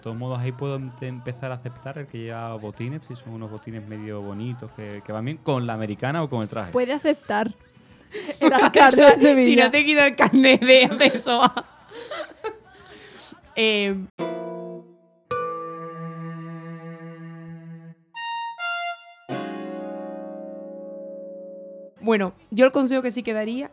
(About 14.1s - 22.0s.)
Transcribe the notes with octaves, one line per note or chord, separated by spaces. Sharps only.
F3 A#3 E4 B4
E3 B4 D6
A#5
F5
F#3 G#3 C#4 D#4 F4 F#4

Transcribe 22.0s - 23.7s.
bueno, yo el consejo que sí quedaría